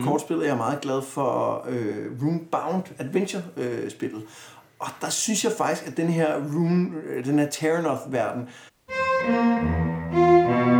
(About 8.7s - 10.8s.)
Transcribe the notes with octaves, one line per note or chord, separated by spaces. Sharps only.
C5
A#3
E2
F4
B2